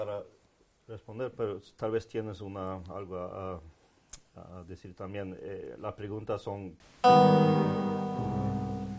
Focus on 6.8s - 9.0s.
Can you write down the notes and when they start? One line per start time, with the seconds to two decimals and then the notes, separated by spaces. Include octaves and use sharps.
7.04 G#2 D#3 G3 B3
8.14 C2 G#2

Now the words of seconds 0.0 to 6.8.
de responder, pero tal vez tienes una, algo a, a decir también. Eh, las preguntas son,